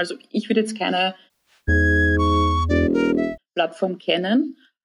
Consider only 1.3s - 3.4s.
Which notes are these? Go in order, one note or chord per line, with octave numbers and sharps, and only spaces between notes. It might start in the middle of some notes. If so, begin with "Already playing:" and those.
E2 G#2 G#6
C#6
E1 D5
A#4
E5